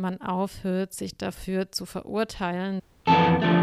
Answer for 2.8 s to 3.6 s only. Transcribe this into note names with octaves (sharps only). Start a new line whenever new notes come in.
F2 E3 B3 A4
D3 F3 A3